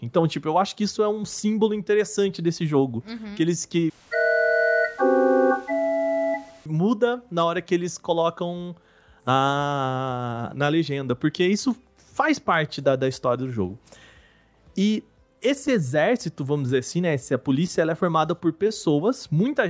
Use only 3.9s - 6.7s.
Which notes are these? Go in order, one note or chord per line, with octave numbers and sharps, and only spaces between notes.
A#4 D#5 E5 F#6
C4 C#4 F#4 G4 B4 C5
C#4 E5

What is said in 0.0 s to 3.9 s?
Então, tipo, eu acho que isso é um símbolo interessante desse jogo. Que eles que